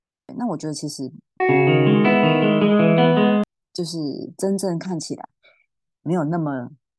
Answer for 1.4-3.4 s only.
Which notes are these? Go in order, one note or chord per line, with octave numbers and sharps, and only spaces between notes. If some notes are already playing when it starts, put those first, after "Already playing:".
Already playing: F#4
C#3
D#3
G#3
B3 E4
D#3
G#3
G#3
E3
B3
G#3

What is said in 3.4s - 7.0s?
就是真正看起来没有那么